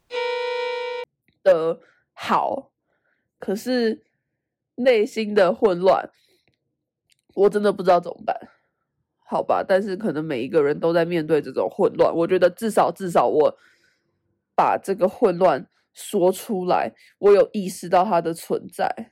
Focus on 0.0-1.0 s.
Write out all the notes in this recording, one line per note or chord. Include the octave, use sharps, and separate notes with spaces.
A#4 B4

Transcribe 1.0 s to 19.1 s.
的好。可是内心的混乱，我真的不知道怎么办。好吧，但是可能每一个人都在面对这种混乱。我觉得至少至少我把这个混乱说出来，我有意识到它的存在。